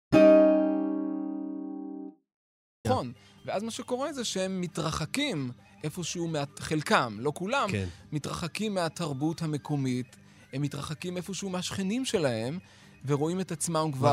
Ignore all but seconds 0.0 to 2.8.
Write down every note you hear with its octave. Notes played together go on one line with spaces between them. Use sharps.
G3 C#4 D#4 G4 D#5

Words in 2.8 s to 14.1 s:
נכון. ואז מה שקורה זה שהם מתרחקים איפשהו, מה... חלקם, לא כולם, כן. מתרחקים מהתרבות המקומית, הם מתרחקים איפשהו מהשכנים שלהם, ורואים את עצמם כבר...